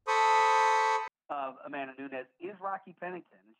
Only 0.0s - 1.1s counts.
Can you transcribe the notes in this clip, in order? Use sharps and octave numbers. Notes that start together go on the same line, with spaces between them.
A4 C5 B5 C#6 D#6